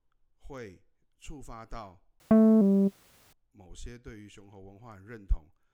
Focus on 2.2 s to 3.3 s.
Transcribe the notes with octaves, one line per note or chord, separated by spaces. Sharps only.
A3
G3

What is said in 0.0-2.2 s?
会触发到